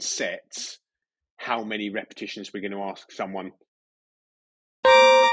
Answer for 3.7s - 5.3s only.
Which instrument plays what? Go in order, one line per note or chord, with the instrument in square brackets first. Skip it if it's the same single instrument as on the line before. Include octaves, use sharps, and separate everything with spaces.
[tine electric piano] C5 [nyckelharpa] A#5 D6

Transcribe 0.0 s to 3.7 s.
sets how many repetitions we're going to ask someone